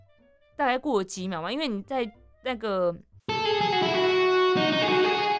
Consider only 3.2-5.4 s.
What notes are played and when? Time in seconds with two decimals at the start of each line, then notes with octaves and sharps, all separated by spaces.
3.29 A4
3.45 G#4
3.61 G#4
3.72 F#4
3.82 E4
3.94 F#4
4.57 D#4
4.72 D#4
4.82 G#4
4.89 F#4
5.04 G#4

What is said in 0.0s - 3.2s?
大概过了几秒嘛，因为你在那个